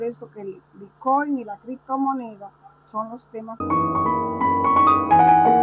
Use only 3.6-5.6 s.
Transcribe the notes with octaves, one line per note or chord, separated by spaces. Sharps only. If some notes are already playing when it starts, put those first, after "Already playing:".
Already playing: F#2 A#3 D#4 D#6
E3 C#6
C#6
A#3 B5
F#2 B5
C#6
D#4 C#6
D#6
E3 G#5
F#5
G#5
A#3 F#5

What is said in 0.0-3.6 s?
eso que el Bitcoin y la criptomoneda son los temas